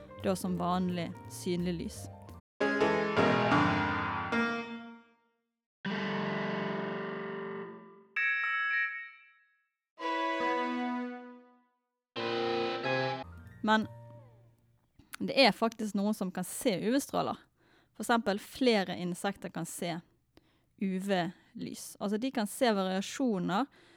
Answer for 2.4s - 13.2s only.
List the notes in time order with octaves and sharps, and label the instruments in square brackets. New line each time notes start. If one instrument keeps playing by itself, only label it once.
[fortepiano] G#3 C#4 G#4
E3 G#3 A4
A1 B2 G#3 A#4
F2 G#2 D3 D#3
A#3
[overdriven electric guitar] G3 A3
[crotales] E6 G#6 A#6 C#7 D7 E7
E6 C#7
A#6 D7
[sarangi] E4 [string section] B4 C#5 [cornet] B5
[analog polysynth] B3
[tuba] A#2 [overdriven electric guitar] C4 B4
[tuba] C3 [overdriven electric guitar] E5 G#5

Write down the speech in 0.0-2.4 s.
da som vanlig synlig lys.